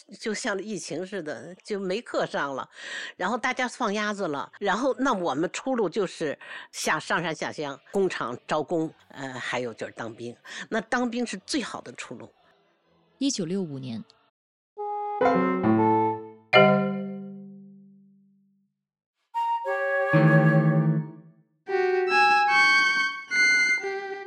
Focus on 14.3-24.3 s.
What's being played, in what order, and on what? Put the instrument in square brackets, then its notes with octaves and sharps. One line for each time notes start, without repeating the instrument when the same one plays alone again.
[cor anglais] G#4
[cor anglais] C4 [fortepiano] B4 F5
[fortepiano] F#3
A2
[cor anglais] A4
[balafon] D3 G3 G4 C5 D#5 F#5
[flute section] A#5
G4 C#5
[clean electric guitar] D#3 E3 A3
[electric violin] F#4 G4
G#5 E6
C#6 G6
F#6 C7
G4